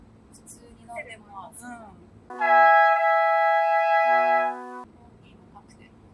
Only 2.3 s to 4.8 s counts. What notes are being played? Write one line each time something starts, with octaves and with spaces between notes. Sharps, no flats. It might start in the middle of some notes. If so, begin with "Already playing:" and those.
Already playing: B3 F#4
E5 G#5
E5 G#5
B3 F#4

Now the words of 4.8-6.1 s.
ヒーもカクテルも